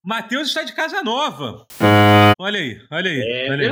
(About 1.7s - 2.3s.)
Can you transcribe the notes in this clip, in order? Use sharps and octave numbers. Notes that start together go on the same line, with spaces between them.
G#2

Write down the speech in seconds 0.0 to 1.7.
Matheus está de casa nova.